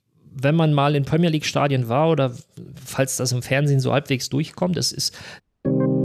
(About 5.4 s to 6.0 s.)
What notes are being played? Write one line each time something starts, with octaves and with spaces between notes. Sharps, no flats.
C3 D#3 G3 C4 C#5
C5